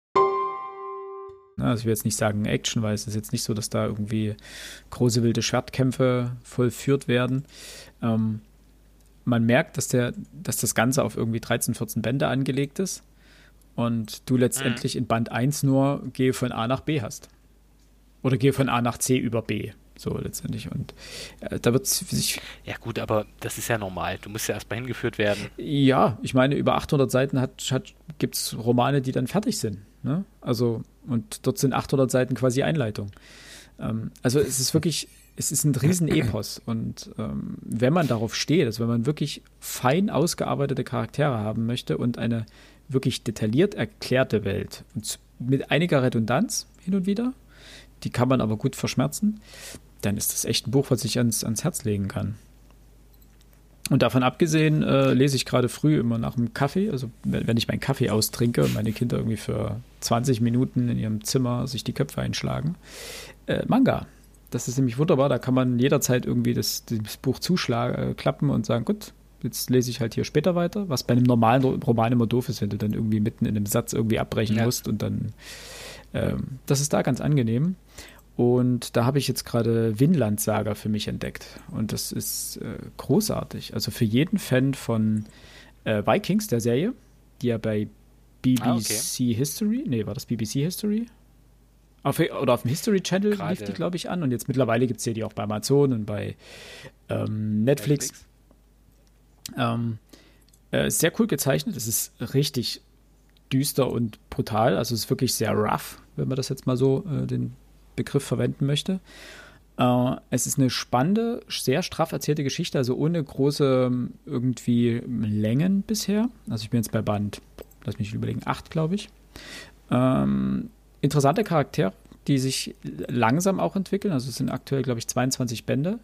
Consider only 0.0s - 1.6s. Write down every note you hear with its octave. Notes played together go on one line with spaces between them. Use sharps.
G4 C6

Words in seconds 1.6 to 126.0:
ne? Also ich will jetzt nicht sagen Action, weil es ist jetzt nicht so, dass da irgendwie große wilde Schwertkämpfe vollführt werden. Ähm, man merkt, dass, der, dass das Ganze auf irgendwie 13, 14 Bände angelegt ist und du letztendlich in Band 1 nur gehe von A nach B hast. Oder gehe von A nach C über B. So letztendlich. Und äh, da wird sich Ja gut, aber das ist ja normal. Du musst ja erstmal hingeführt werden. Ja, ich meine, über 800 Seiten hat, hat, gibt es Romane, die dann fertig sind. Ne? Also, und dort sind 800 Seiten quasi Einleitung. Ähm, also, es ist wirklich, es ist ein Riesenepos. Und ähm, wenn man darauf steht, also wenn man wirklich fein ausgearbeitete Charaktere haben möchte und eine wirklich detailliert erklärte Welt und mit einiger Redundanz hin und wieder, die kann man aber gut verschmerzen, dann ist das echt ein Buch, was ich ans, ans Herz legen kann. Und davon abgesehen äh, lese ich gerade früh immer nach dem Kaffee, also wenn, wenn ich meinen Kaffee austrinke und meine Kinder irgendwie für 20 Minuten in ihrem Zimmer sich die Köpfe einschlagen, äh, Manga. Das ist nämlich wunderbar, da kann man jederzeit irgendwie das, das Buch zuschlagen, äh, klappen und sagen, gut, jetzt lese ich halt hier später weiter, was bei einem normalen Roman immer doof ist, wenn du dann irgendwie mitten in einem Satz irgendwie abbrechen Ja. musst und dann, ähm, das ist da ganz angenehm. Und da habe ich jetzt gerade Vinland Saga für mich entdeckt. Und das ist äh, großartig. Also für jeden Fan von äh, Vikings, der Serie, die ja bei BBC ah, okay. History, nee, war das BBC History? Auf, oder auf dem History Channel Grade. lief die, glaube ich, an. Und jetzt mittlerweile gibt es ja die auch bei Amazon und bei ähm, Netflix. Netflix. Ähm, äh, sehr cool gezeichnet. Es ist richtig düster und brutal. Also es ist wirklich sehr rough, wenn man das jetzt mal so äh, den Begriff verwenden möchte. Äh, es ist eine spannende, sehr straff erzählte Geschichte, also ohne große irgendwie Längen bisher. Also ich bin jetzt bei Band, lass mich überlegen, 8, glaube ich. Ähm, interessante Charaktere, die sich langsam auch entwickeln. Also es sind aktuell, glaube ich, 22 Bände.